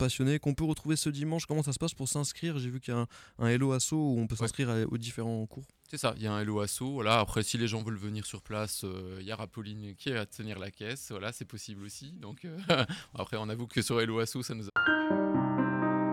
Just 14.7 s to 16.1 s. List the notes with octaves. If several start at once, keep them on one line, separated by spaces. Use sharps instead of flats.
F6
D#4 G6
G3
C3
C4
D#4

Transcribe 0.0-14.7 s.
passionnés qu'on peut retrouver ce dimanche. Comment ça se passe pour s'inscrire? J'ai vu qu'il y a un, un Hello Asso où on peut s'inscrire aux différents cours. C'est ça, il y a un Hello Asso. Voilà. Après, si les gens veulent venir sur place, euh, il y a Rappoline qui va tenir la caisse. Voilà, c'est possible aussi. Donc, euh, après, on avoue que sur Hello Asso, ça nous